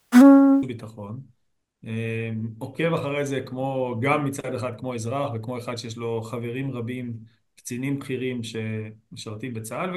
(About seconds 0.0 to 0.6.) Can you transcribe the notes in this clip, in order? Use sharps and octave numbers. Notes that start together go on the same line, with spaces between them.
B3
C#4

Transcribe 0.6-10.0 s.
וביטחון, אה, עוקב אחרי זה כמו, גם מצד אחד כמו אזרח וכמו אחד שיש לו חברים רבים, קצינים בכירים שמשרתים בצה"ל,